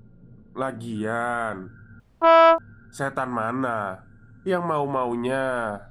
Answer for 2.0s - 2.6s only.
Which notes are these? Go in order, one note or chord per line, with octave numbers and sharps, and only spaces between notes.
E4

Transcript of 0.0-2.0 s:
Lagian